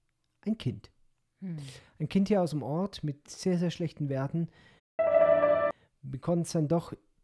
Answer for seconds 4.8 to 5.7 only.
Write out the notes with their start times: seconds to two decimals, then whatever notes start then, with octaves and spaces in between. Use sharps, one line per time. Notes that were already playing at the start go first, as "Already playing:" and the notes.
4.99 E5
5.07 D5
5.14 E5
5.21 D5
5.43 D5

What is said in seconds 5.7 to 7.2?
Wir konnten es dann doch